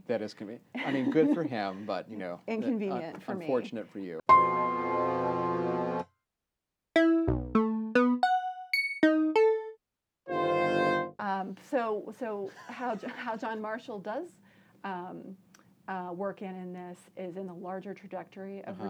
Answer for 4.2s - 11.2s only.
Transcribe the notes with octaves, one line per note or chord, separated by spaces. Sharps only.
F2 B2 F3 C6
E4
B1
A3
B3
F#5
C#7
D#4
A4
G1 D#3 F4 C5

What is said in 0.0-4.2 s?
That is convenient. I mean, good for him, but you know, Inconvenient un- for me. Unfortunate for you.